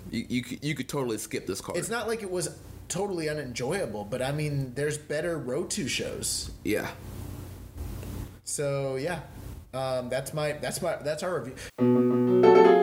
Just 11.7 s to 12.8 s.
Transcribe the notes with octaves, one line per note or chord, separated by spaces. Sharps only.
B2
B2
B2
F#3
F#3 F#4 A4
F#3 A4
F4 G#4